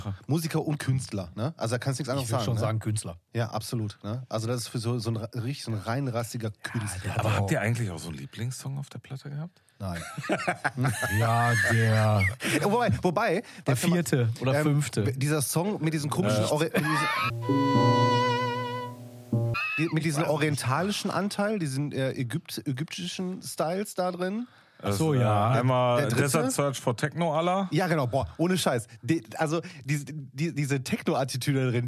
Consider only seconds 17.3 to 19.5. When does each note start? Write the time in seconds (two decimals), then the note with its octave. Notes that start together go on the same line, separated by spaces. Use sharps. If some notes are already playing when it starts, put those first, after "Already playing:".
Already playing: A#2
17.48 C#3 B4
17.75 A#2
17.79 B2
19.32 A#2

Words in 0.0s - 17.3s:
Sache. Musiker und Künstler, ne? Also da kannst du nichts anderes Ich würde sagen. schon ne? sagen Künstler. Ja, absolut. Ne? Also das ist für so, so ein richtig so ein reinrassiger Künstler. Aber habt ihr eigentlich auch so einen Lieblingssong auf der Platte gehabt? Nein. Ja, der. Ja, wobei, wobei Der vierte oder fünfte. Dieser Song mit diesem komischen, Ori mit diesem,